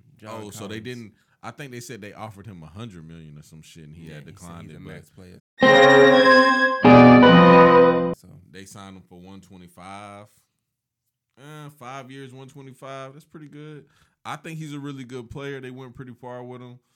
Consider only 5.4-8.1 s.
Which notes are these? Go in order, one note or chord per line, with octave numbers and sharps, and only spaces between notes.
C#3 C4 A#6
C5 G#6
C2 B2 G#4 D5
F3 C4 B4 D#5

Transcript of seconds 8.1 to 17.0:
So They signed him for 125. Eh, five years, 125. That's pretty good. I think he's a really good player. They went pretty far with him,